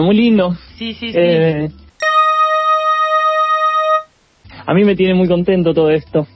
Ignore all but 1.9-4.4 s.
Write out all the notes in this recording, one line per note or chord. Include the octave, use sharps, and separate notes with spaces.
D#5 A#6